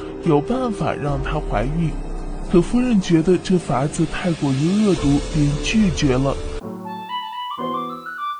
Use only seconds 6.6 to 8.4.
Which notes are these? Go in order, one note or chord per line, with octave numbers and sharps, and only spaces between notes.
A2 F#3 A3
A5
B5
A5
B5
D6
E3 B3 F#4 C5 C6
D6
E6
F#6
D6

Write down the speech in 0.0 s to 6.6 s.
有办法让她怀孕。可夫人觉得这法子太过于恶毒，便拒绝了。